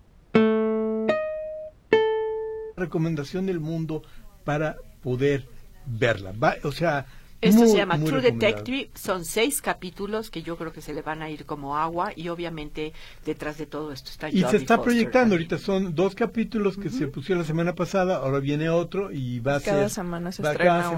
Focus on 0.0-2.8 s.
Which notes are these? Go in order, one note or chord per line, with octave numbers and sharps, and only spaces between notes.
A3
D#5
A4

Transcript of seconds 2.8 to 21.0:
recomendación del mundo para poder verla. Va- o sea, Esto muy, se llama True. Detective, son seis capítulos que yo creo que se le van a ir como agua y obviamente detrás de todo esto está Y se está Foster proyectando, también. ahorita son dos capítulos que se pusieron la semana pasada, ahora viene otro y va a Cada ser semana se va cada uno.